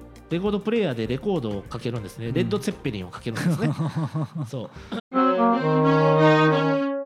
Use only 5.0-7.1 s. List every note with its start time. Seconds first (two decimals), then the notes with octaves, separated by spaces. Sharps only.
5.14 F#3 C4
5.37 A#3
5.49 C4
5.61 D#3
5.83 C#4
6.18 D#4
6.51 C#4